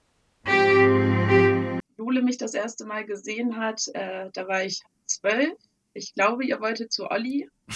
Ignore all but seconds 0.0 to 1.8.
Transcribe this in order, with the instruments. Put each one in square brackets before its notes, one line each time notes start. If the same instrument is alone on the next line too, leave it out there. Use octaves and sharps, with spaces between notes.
[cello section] G#2 F3 C4 G4
G4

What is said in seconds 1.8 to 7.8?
Jule mich das erste Mal gesehen hat. Äh, da war ich zwölf. Ich glaube, ihr wolltet zu Olli.